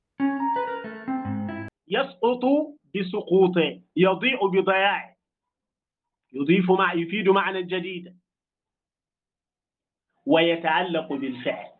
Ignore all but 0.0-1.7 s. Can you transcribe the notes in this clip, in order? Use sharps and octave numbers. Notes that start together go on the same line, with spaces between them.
C#4
A#5
B4
A#4
A3
C4
G#2
E4